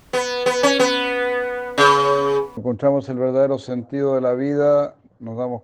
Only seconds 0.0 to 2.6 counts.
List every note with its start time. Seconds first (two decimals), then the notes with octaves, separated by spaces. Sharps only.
0.13 B3
0.46 B3
0.63 C#4
0.79 B3
1.78 C#3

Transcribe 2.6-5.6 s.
encontramos el verdadero sentido de la vida, nos damos